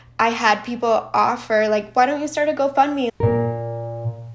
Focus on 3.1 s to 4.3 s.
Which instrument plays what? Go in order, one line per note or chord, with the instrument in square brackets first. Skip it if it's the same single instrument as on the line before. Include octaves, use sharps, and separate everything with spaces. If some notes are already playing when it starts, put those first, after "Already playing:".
[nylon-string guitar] A#2 A#4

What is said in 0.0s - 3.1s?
I had people offer, like, why don't you start a GoFundMe?